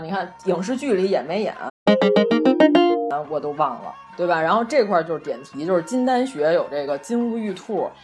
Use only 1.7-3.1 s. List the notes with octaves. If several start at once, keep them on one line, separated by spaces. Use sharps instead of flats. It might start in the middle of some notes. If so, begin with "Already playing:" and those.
G#3 C5
G3 G#4
G#3 A#4
A#3 D#4
C4 F4
D4 D#4
F4 F5
A#4